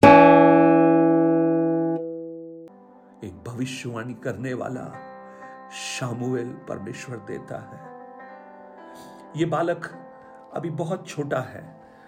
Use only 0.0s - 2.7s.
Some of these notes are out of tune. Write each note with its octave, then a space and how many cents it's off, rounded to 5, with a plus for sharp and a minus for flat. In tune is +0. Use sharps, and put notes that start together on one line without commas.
E3 +0 C#4 +40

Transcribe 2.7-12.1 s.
एक भविष्यवाणी करने वाला शामुएल परमेश्वर देता है। ये बालक अभी बहुत छोटा है,